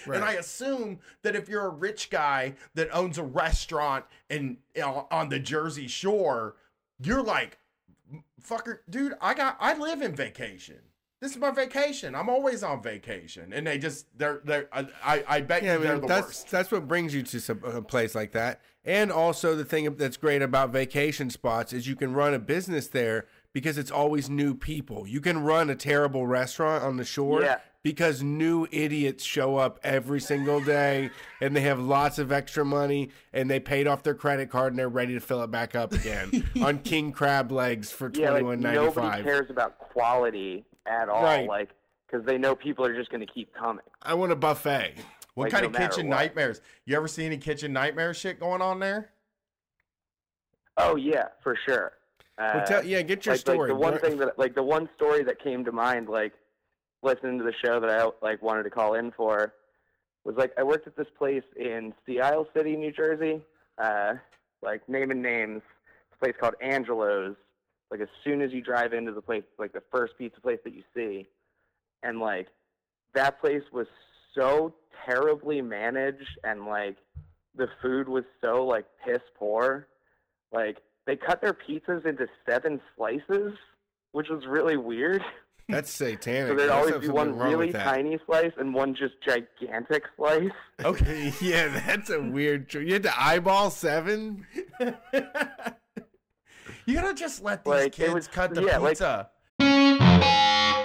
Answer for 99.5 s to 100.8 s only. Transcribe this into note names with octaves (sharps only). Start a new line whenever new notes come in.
C#4
B1 F2
C5 G#5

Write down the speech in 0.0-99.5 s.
Right. And I assume that if you're a rich guy that owns a restaurant in you know, on the Jersey Shore, you're like, fucker, dude, I got I live in vacation. This is my vacation. I'm always on vacation. And they just they're they're I I, bet Yeah, you they're the that's worst. that's what brings you to some, a place like that. And also, the thing that's great about vacation spots is you can run a business there because it's always new people. You can run a terrible restaurant on the shore Yeah. because new idiots show up every single day and they have lots of extra money and they paid off their credit card and they're ready to fill it back up again on king crab legs for yeah, twenty like one ninety nobody five. cares about quality at all. Right. Like because they know people are just going to keep coming. I want a buffet. What like, kind no of kitchen what. nightmares? You ever see any kitchen nightmare shit going on there? Oh yeah, for sure. Uh, Well, tell- yeah, get your like, story. Like the one thing that, like the one story that came to mind, like listening to the show that I like wanted to call in for, was like I worked at this place in Sea Isle City, New Jersey. Uh, like naming names, it's a place called Angelo's. Like as soon as you drive into the place, like the first pizza place that you see, and like that place was so terribly managed, and like the food was so like piss poor. Like they cut their pizzas into seven slices, which was really weird. That's satanic. So there'd always be one really tiny slice and one just gigantic slice. Okay. yeah, that's a weird. Tr- you had to eyeball seven. You gotta just let these Like, kids was- cut the yeah, like, pizza.